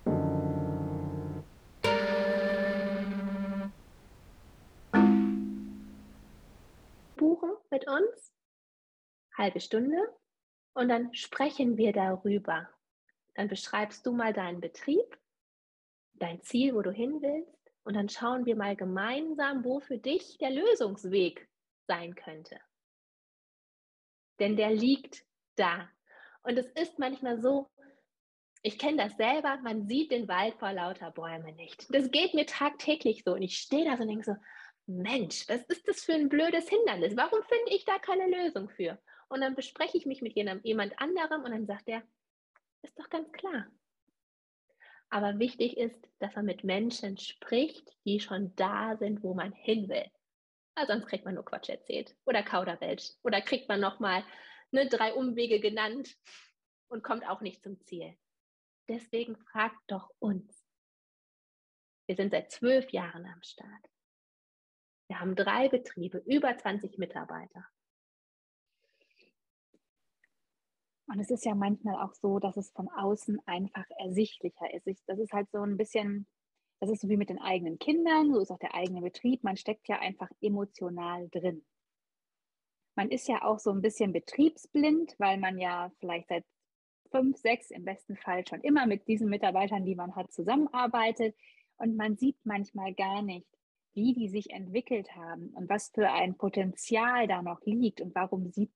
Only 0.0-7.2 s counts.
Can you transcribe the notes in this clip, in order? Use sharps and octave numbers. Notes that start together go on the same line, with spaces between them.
F#2 D3 D#3 F3 D#4
G3 G#3 A#4 D5
G#3 C4 E4 F4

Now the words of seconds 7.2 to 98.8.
buchen mit uns? Halbe Stunde. Und dann sprechen wir darüber. Dann beschreibst du mal deinen Betrieb, dein Ziel, wo du hin willst. Und dann schauen wir mal gemeinsam, wo für dich der Lösungsweg sein könnte. Denn der liegt da. Und es ist manchmal so, ich kenne das selber, man sieht den Wald vor lauter Bäumen nicht. Das geht mir tagtäglich so und ich stehe da so und denke so, Mensch, was ist das für ein blödes Hindernis? Warum finde ich da keine Lösung für? Und dann bespreche ich mich mit jemand anderem und dann sagt er, ist doch ganz klar. Aber wichtig ist, dass man mit Menschen spricht, die schon da sind, wo man hin will. Weil sonst kriegt man nur Quatsch erzählt oder Kauderwelsch oder kriegt man nochmal ne, drei Umwege genannt und kommt auch nicht zum Ziel. Deswegen fragt doch uns. Wir sind seit zwölf Jahren am Start. Wir haben drei Betriebe, über 20 Mitarbeiter. Und es ist ja manchmal auch so, dass es von außen einfach ersichtlicher ist. Das ist halt so ein bisschen, das ist so wie mit den eigenen Kindern, so ist auch der eigene Betrieb. Man steckt ja einfach emotional drin. Man ist ja auch so ein bisschen betriebsblind, weil man ja vielleicht seit fünf, sechs im besten Fall schon immer mit diesen Mitarbeitern, die man hat, zusammenarbeitet. Und man sieht manchmal gar nicht, wie die sich entwickelt haben und was für ein Potenzial da noch liegt. Und warum sieht